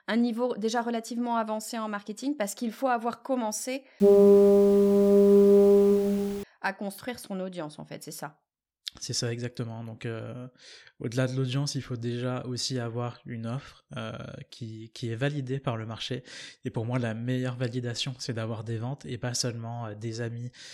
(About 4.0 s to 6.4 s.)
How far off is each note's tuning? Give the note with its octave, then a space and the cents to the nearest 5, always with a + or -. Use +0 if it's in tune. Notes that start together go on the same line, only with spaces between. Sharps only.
G3 +40